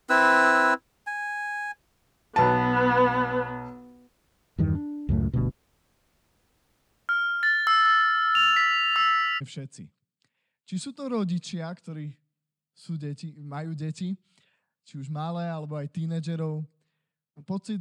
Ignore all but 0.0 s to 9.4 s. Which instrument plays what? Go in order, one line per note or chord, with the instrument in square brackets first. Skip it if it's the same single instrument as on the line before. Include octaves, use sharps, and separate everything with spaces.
[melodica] C4 E4 B4 E6
G#5
[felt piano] B1 A5 [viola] B3 [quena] B4
[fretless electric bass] E2 G2 D#3
D4
C#2 F#2 A2 A3
G1 D2 G2 B2
[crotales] F6
A6
E6
E6
F7
B6
E6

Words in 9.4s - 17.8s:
všetci. Či sú to rodičia, ktorí sú deti, majú deti, či už malé, alebo aj tínedžerov, pocit,